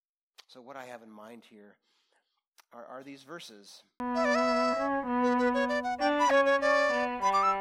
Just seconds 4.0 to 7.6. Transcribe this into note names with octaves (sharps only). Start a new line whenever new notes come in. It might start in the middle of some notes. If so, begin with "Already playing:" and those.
Already playing: B3
E5
D5
E5
C#4
B3
B4
B4
C#5
D5
F#5
D4 G5
B5
C#4 C#5
C#5
C#4 D5
B3
G3 B5
D6
E6